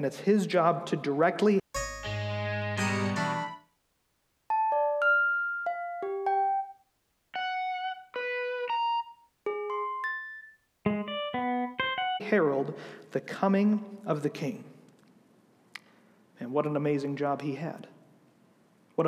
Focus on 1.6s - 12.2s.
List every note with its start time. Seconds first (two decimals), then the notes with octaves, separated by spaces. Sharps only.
1.75 G#1 C#5 D#5
2.06 G#2 G#3
2.78 B2 G3 G#3 G5 A#5 D#6 C#7
3.16 E3 A3 D4 B5
4.50 A5
4.72 D5
5.02 F6
5.66 F5
6.03 G4
6.26 G5
7.36 F#5
8.16 B4
8.70 A#5
9.46 G#4
9.70 C6
10.04 A6
10.86 G#3
11.08 D5
11.34 B3
11.80 C5
11.98 F#5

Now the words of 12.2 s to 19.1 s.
herald the coming of the king. And what an amazing job he had. What